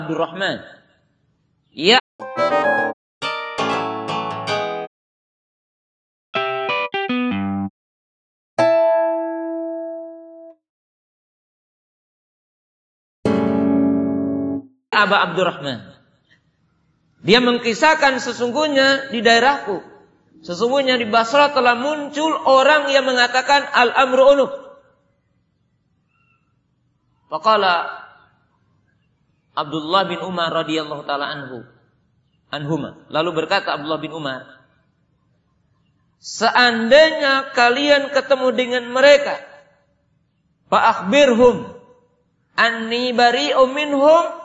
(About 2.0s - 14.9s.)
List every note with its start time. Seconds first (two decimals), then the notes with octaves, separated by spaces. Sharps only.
2.20 C5 G5 A5
2.37 E2 E4 G4 D5
2.50 D3 C4 D#4 A#4
2.64 A2 G#5
2.78 A#4
3.22 A#4 D5 D#5 A5
3.58 A2 E3 G3 A3 C#4 F4
3.69 F#3 E4 E5
4.08 E3 F#3 A3
4.31 A2
4.47 G#3 B3 F#5 G5
6.35 G4 E5
6.69 B4 D5
6.94 G4
7.09 B3
7.31 G2
8.58 E4 A5
13.25 F#2 A2 C#3 G3 A3 C#4